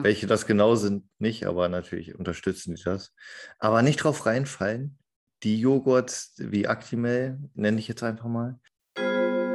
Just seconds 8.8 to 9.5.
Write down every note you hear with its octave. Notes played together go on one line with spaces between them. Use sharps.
G3 B3 F4 G#4 C5